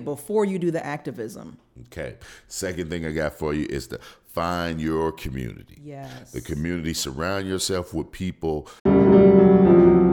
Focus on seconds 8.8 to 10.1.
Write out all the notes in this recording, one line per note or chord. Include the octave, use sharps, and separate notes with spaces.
E1 D2 C#3 G3
F#3
G3
F#3
C#2 C3 E3 F3
F#3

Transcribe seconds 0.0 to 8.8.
before you do the activism. Okay. Second thing I got for you is to find your community. Yes. The community, surround yourself with people,